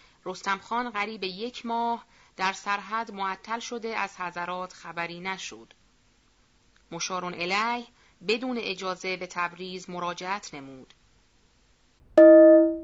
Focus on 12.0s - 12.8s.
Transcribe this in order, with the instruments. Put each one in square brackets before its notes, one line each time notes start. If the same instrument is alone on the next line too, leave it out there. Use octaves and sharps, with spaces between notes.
[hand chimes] E4 D#5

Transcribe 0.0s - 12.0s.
رستمخان قریب یک ماه در سرحد معطل شده از حضرات خبری نشد. مشارون الیه بدون اجازه به تبریز مراجعت نمود.